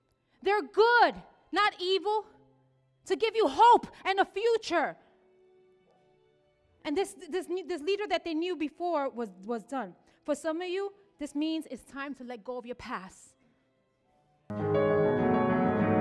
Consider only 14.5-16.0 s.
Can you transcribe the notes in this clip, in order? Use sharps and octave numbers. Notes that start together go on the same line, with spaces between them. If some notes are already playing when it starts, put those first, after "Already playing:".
Already playing: G#2
D#3 G#3
G#2 C#5
D#3 G#3
B2
F#3 A3
B2 C#5
F#3 A3
G#2
F#3 A3 D#4